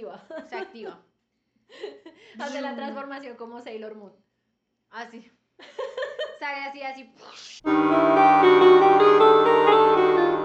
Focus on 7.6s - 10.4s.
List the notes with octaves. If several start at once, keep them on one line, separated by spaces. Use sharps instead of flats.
G2 D#3 D#4
E4
G4
F#4
F#4
G4
G#4
A4
A#4
G#4
A4
F#4
F4